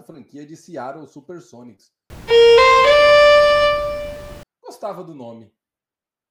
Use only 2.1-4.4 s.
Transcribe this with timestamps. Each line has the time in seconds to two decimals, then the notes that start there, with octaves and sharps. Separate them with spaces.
2.29 A#4
2.57 C5
2.87 D5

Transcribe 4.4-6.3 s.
Gostava do nome.